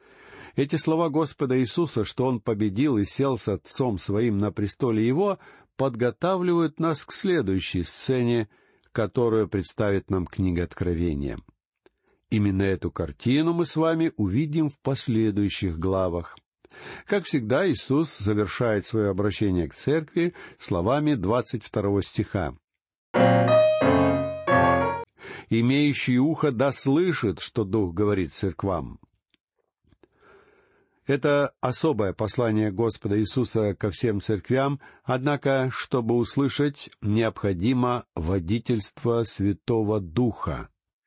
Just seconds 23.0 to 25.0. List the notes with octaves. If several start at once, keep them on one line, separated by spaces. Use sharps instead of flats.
A#2 F#3 C4
D#5
F#2 C#3 A3 C4
F2 C3 F3 C#5
C#5
A#4